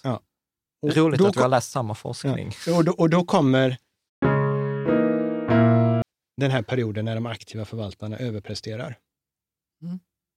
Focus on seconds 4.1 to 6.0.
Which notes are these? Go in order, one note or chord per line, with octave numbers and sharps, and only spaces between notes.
C#3 G#3 C#4
E3 A#3 D#4
A#2 A#3 E4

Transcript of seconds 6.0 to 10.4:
den här perioden när de aktiva förvaltarna överpresterar. Mm.